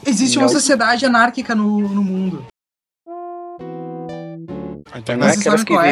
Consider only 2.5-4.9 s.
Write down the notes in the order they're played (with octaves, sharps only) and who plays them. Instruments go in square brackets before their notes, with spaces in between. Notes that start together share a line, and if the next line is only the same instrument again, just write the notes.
[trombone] F4
[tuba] E3 [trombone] B3 [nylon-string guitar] C4 F#4
[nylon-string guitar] D5 G5
[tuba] D2 [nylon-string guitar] D3 F#3 F4 [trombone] C#4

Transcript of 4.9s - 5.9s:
A Não é internet. Aquelas que é?